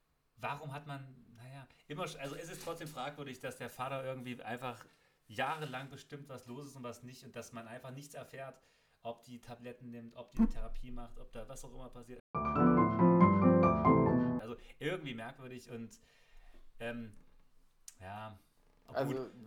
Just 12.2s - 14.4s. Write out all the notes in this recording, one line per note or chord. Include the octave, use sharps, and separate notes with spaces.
D2 D6
D6
D3 F3 B3 E6
D6
A2 C6
F3 C4 B5
G2 C6
F3 C4 D6
D2 D6
C3 E3 A3 C4 C6
B2 A5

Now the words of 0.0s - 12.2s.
warum hat man, naja, immer, also es ist trotzdem fragwürdig, dass der Vater irgendwie einfach jahrelang bestimmt, was los ist und was nicht und dass man einfach nichts erfährt, ob die Tabletten nimmt, ob die Therapie macht, ob da was auch immer passiert.